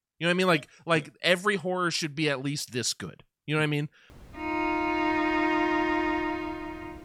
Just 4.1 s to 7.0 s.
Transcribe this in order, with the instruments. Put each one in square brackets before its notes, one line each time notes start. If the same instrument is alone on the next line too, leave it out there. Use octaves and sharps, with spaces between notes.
[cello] D#4 F4